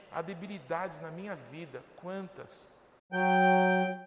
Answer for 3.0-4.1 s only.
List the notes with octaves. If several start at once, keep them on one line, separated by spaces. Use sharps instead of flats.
F#3 G5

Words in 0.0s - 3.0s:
Há debilidades na minha vida, quantas?